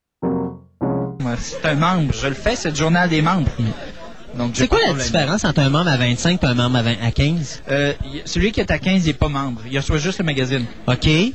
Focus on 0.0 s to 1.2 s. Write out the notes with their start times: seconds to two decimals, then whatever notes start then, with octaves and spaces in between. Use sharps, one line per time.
0.22 F2 C3 F#3 A#3
0.81 C2 C3 F3 G#3 C#4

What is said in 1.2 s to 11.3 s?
moi. C'est un membre. Je le fais, c'est le journal des membres. J'ai C'est quoi la différence entre un membre à 25 et un membre à, 20 à 15? Euh, celui qui est à 15, il n'est pas membre. Il reçoit juste le magazine. OK.